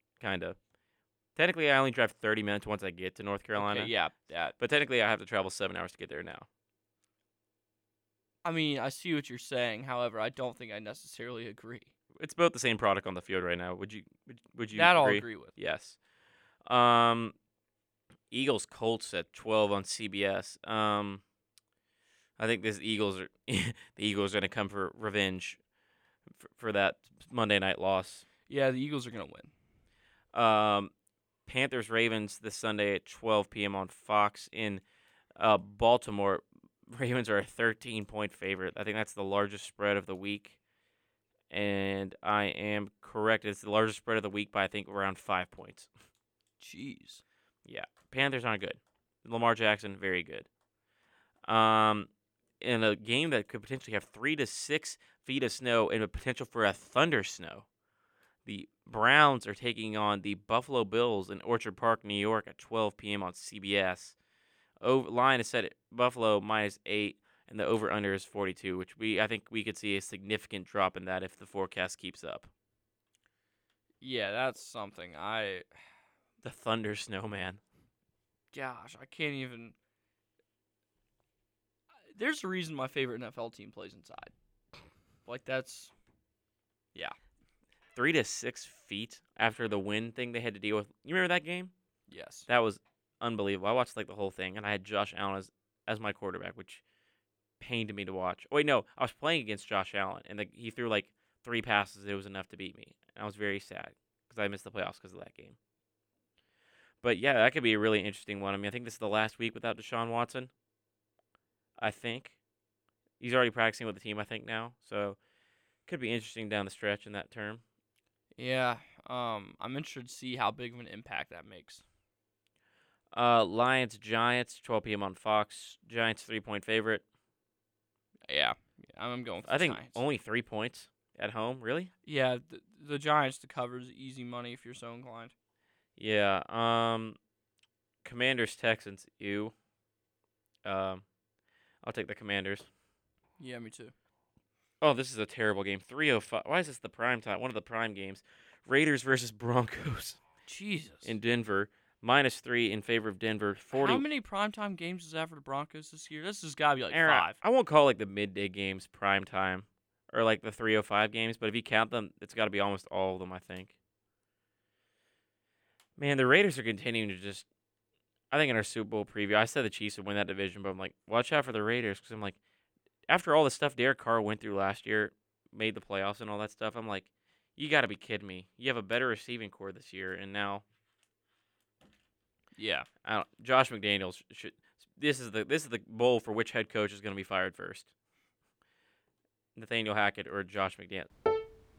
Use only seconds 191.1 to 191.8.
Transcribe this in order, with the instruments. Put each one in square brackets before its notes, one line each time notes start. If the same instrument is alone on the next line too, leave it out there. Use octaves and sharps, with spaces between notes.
[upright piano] A4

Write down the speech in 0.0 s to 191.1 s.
Kind of. Technically, I only drive 30 minutes once I get to North Carolina. Okay, yeah, that. But technically, I have to travel seven hours to get there now. I mean, I see what you're saying. However, I don't think I necessarily agree. It's both the same product on the field right now. Would you? Would, would you? that I'll agree? agree with. Yes. Um, Eagles Colts at 12 on CBS. Um, I think this Eagles are the Eagles are going to come for revenge for, for that Monday night loss. Yeah, the Eagles are gonna win. Um, Panthers Ravens this Sunday at 12 p.m. on Fox in uh, Baltimore. Ravens are a 13 point favorite. I think that's the largest spread of the week. And I am correct. It's the largest spread of the week by I think around five points. Jeez. Yeah, Panthers aren't good. Lamar Jackson, very good. Um, in a game that could potentially have three to six feet of snow and a potential for a thunder snow, the Browns are taking on the Buffalo Bills in Orchard Park, New York, at 12 p.m. on CBS. Over, line is set at Buffalo minus eight, and the over under is 42, which we I think we could see a significant drop in that if the forecast keeps up. Yeah, that's something. I The thunder snow, man. Gosh, I can't even There's a reason my favorite NFL team plays inside. Like that's yeah. Three to six feet after the wind thing they had to deal with. You remember that game? yes. That was unbelievable. I watched like the whole thing, and I had Josh Allen as as my quarterback, which pained me to watch. Oh, wait, no, I was playing against Josh Allen, and the, he threw like three passes. It was enough to beat me. And I was very sad because I missed the playoffs because of that game. But yeah, that could be a really interesting one. I mean, I think this is the last week without Deshaun Watson. I think he's already practicing with the team. I think now, so could be interesting down the stretch in that term. Yeah, um, I'm interested to see how big of an impact that makes. Uh, Lions Giants, 12 p.m. on Fox. Giants three point favorite. Yeah, I'm going. For I think Giants. only three points at home. Really? Yeah, the, the Giants to cover is easy money if you're so inclined. Yeah. Um, Commanders Texans. You. Um, I'll take the Commanders. Yeah, me too. Oh, this is a terrible game. 305. Why is this the prime time? One of the prime games. Raiders versus Broncos Jesus. in Denver. Minus three in favor of Denver. 40. How many primetime games is that for the Broncos this year? This has got to be like Aaron, five. I won't call like the midday games prime time or like the 305 games, but if you count them, it's got to be almost all of them, I think. Man, the Raiders are continuing to just. I think in our Super Bowl preview, I said the Chiefs would win that division, but I'm like, watch out for the Raiders because I'm like, after all the stuff Derek Carr went through last year, made the playoffs and all that stuff, I'm like, you got to be kidding me. You have a better receiving corps this year, and now Yeah. I don't, Josh McDaniels should. This is the this is the bowl for which head coach is going to be fired first. Nathaniel Hackett or Josh McDaniels.